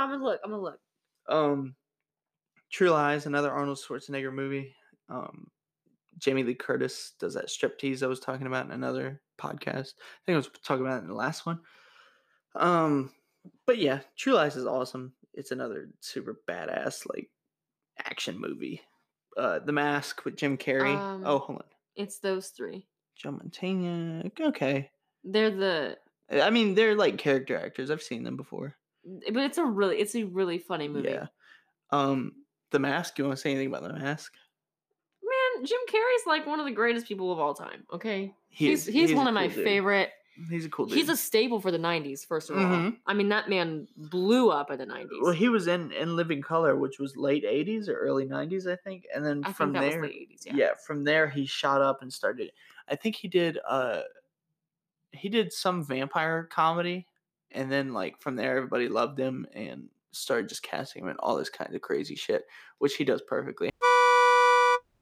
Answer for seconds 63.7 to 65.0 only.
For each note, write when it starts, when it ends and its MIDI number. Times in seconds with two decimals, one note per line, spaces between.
63.83 64.75 71
63.83 64.75 86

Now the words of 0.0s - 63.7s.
I'm gonna look. I'm gonna look. Um, True Lies, another Arnold Schwarzenegger movie. Um, Jamie Lee Curtis does that striptease I was talking about in another podcast. I think I was talking about it in the last one. Um, but yeah, True Lies is awesome. It's another super badass like action movie. Uh, The Mask with Jim Carrey. Um, oh, hold on, It's those three. Joe Mantegna. Okay, They're the, I mean they're like character actors. I've seen them before. But it's a really, it's a really funny movie. Yeah. Um, The Mask. You want to say anything about The Mask? Man, Jim Carrey's like one of the greatest people of all time. Okay, He he's is- he's, he's one of my dude. favorite. He's a cool dude. He's a staple for the '90s. First of all, Mhm. I mean that man blew up in the '90s. Well, he was in in Living Color, which was late '80s or early '90s, I think. And then I from there, was late '80s. Yeah. from there he shot up and started. I think he did. uh He did some vampire comedy, and then like from there, everybody loved him and started just casting him in all this kind of crazy shit, which he does perfectly.